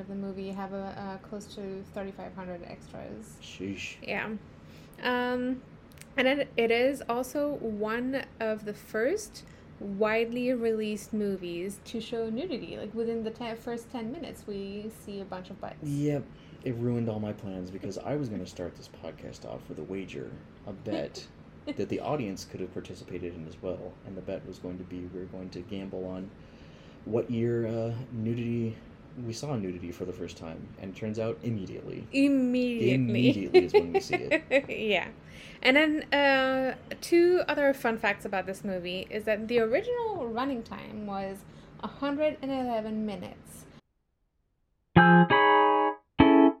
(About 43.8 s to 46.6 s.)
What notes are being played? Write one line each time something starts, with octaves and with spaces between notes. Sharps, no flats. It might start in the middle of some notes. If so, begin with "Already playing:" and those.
F3 G#4 G#5 E6 G6
D#4 G#4 C#5 B5
C#4 E4 G#4 A4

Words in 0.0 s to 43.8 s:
of the movie have a, uh close to 3,500 extras. Sheesh. Yeah, um, and it, it is also one of the first widely released movies to show nudity. Like within the te- first 10 minutes, we see a bunch of butts. Yep, it ruined all my plans because I was going to start this podcast off with a wager, a bet that the audience could have participated in as well, and the bet was going to be we were going to gamble on what year uh, nudity we saw nudity for the first time, and it turns out immediately. Immediately. Immediately is when we see it. yeah. And then uh, two other fun facts about this movie is that the original running time was 111 minutes.